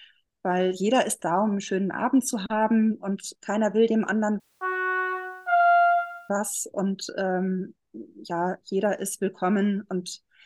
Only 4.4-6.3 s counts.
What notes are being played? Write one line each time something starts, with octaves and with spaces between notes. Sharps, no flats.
F#4
F5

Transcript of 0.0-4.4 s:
weil jeder ist da, um einen schönen Abend zu haben und keiner will dem anderen